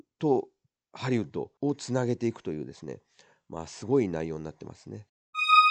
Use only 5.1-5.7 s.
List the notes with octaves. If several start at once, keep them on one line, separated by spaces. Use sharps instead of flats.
D#6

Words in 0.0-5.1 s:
とハリウッドをつなげていくというですねまあすごい内容になってますね。